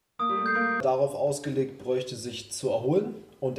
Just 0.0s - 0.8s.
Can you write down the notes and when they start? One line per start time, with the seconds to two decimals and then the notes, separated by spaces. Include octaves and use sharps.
0.19 A#3 D#6
0.29 G3
0.37 A3
0.46 G6 C7
0.55 A#3